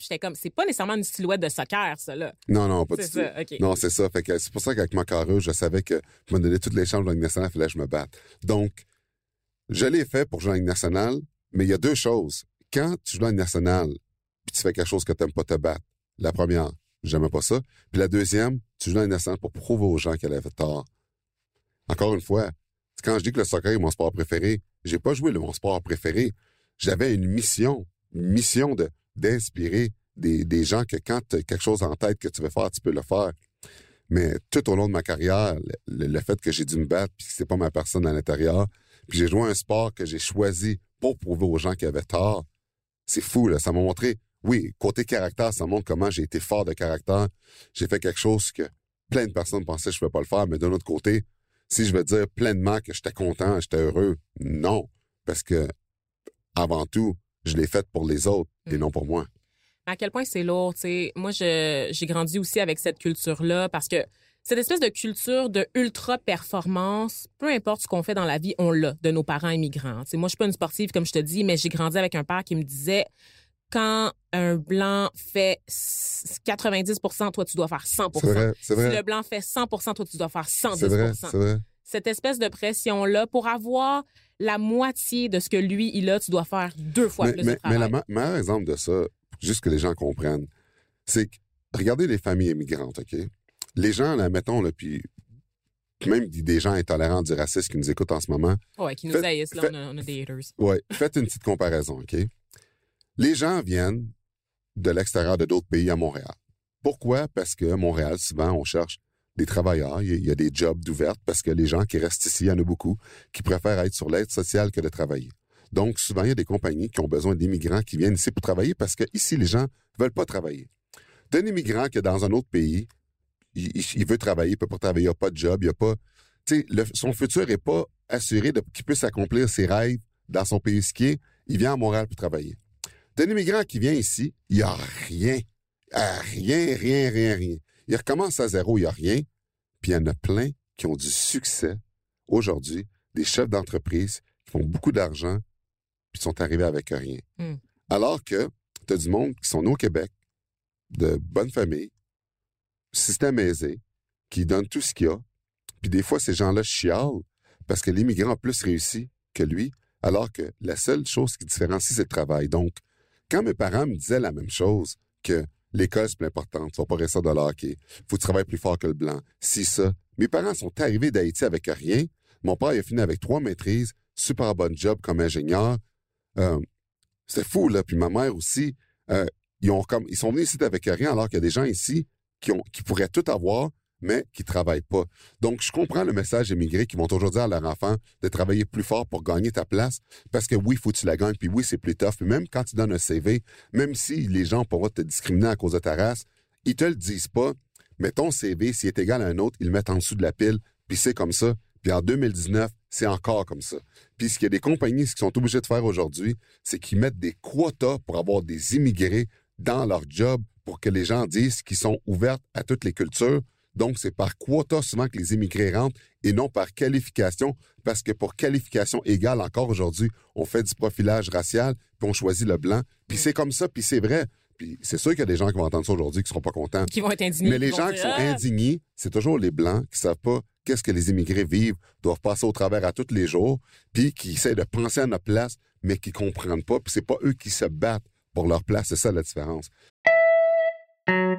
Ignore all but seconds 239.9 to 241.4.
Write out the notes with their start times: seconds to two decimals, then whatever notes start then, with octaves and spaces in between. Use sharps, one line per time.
240.07 E5
241.08 F#3